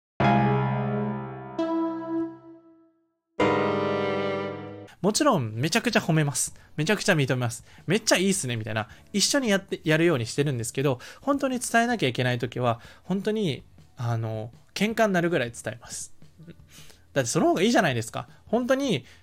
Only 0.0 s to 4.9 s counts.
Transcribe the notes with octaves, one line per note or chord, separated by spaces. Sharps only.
C2 G#3 F5 G#5
E4
G#2 D3 G3 A#4 B4 D#5 F5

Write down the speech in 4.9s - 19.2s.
もちろん、めちゃくちゃ褒めます。めちゃくちゃ認めます。めっちゃいいっすね、みたいな。一緒にやって、やるようにしてるんですけど、本当に伝えなきゃいけないときは、本当に、あの、喧嘩になるぐらい伝えます。だってその方がいいじゃないですか。本当に、